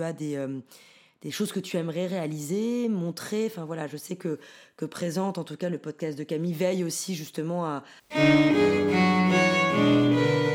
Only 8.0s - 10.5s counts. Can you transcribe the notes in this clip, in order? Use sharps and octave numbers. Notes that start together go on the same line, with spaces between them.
D3 D#4
E2 G2 G#4
F#3 F#4
E3 F#4 C#5
B2 G#3 D4
D3 A#4 B4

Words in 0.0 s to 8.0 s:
as des... Euh, des choses que tu aimerais réaliser, montrer. Enfin voilà, je sais que que présente en tout cas le podcast de Camille veille aussi justement à,